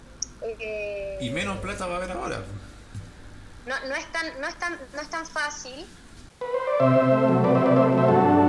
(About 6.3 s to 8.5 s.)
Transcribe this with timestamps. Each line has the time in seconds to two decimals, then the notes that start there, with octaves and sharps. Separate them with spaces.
6.41 B4
6.54 C5
6.67 D5
6.80 C3 C5 E5
6.96 C3
7.12 A3
7.28 F#3
7.44 C3 B4 D5
7.55 C5 E5
7.61 C3
7.66 B4 D5
7.76 A3 C5 E5
7.93 F#3
7.98 C5 E5
8.08 G2 F#4 A4
8.24 D4